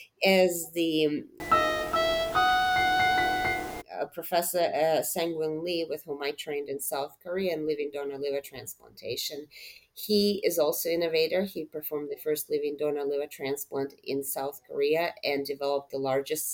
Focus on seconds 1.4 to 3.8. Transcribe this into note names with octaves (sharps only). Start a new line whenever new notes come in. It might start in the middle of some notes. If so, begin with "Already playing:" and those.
Already playing: B6
D#5 E6
E5 E6
F#5 D#6
C7
C7
B6
C7